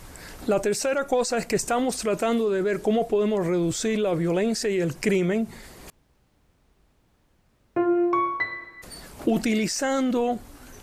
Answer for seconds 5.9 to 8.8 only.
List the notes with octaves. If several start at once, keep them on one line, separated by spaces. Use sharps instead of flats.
F4
C#6
B6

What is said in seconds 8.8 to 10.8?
utilizando